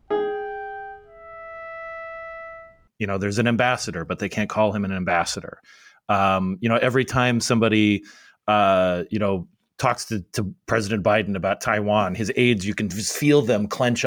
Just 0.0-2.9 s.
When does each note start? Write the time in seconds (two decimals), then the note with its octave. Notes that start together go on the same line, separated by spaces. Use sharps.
0.10 G#4 G5
1.06 E5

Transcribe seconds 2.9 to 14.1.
You know there's an ambassador, but they can't call him an ambassador. Um, you know every time somebody uh, you know talks to, to President Biden about Taiwan, his aides, you can just feel them clench